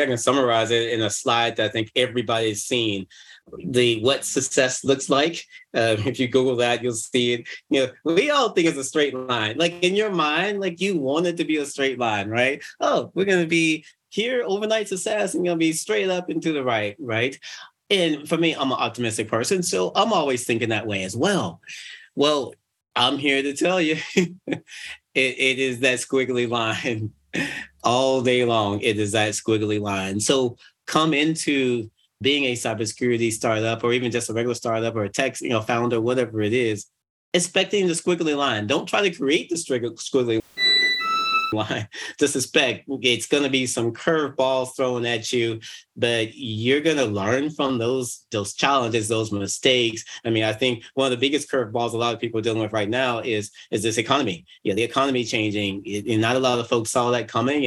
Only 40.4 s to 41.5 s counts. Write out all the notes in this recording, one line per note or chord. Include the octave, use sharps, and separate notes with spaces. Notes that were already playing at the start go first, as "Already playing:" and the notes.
B6
E6